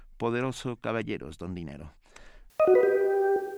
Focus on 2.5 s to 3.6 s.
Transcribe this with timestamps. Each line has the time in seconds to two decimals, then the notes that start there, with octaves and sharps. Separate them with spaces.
2.60 D#5
2.67 F#4
2.75 B4
2.83 G4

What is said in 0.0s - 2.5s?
poderoso caballeros don dinero.